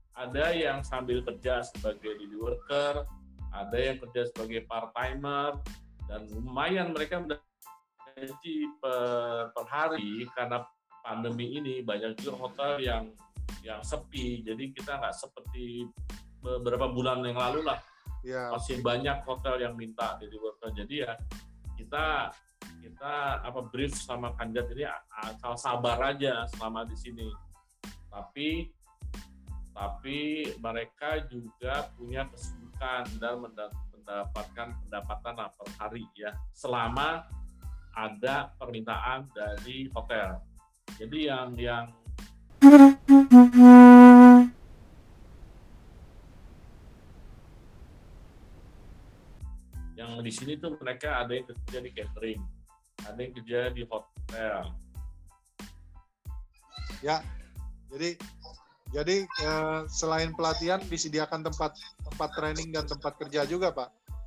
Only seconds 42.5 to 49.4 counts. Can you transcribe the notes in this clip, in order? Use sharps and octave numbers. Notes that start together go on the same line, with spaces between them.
C#4
D4
C#4
C#4
B3
B3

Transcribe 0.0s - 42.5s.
ada yang sambil kerja sebagai daily worker, ada yang kerja sebagai part timer dan lumayan mereka gaji per, per hari karena pandemi ini banyak juga hotel yang yang sepi. Jadi kita nggak seperti beberapa bulan yang lalu lah. Ya. Masih banyak hotel yang minta daily worker. Jadi ya kita kita apa brief sama kandidat ini asal sabar aja selama di sini. Tapi tapi mereka juga punya kesibukan dan mendapatkan pendapatan per hari ya selama ada permintaan dari hotel. Jadi yang yang